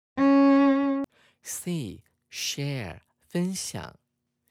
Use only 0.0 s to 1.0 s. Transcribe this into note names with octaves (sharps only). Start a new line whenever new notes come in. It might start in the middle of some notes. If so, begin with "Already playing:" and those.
C#4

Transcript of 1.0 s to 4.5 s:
，C share 分享